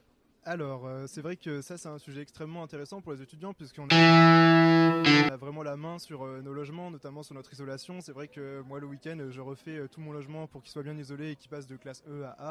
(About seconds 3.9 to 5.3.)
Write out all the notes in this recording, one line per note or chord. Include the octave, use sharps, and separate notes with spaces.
E3
D3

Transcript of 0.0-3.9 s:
Alors, euh, c'est vrai que ça, c'est un sujet extrêmement intéressant pour les étudiants, puisqu'on